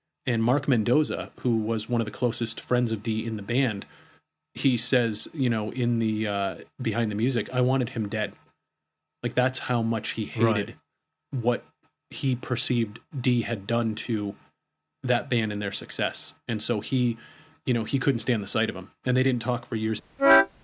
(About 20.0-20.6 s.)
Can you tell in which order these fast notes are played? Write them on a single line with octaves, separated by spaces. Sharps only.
C#4 E4 G4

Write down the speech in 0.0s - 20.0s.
and Mark Mendoza, who was one of the closest friends of Dee in the band, he says, you know, in the uh, behind the music, I wanted him dead. Like that's how much he hated right. what he perceived Dee had done to that band and their success. And so he, you know, he couldn't stand the sight of him. And they didn't talk for years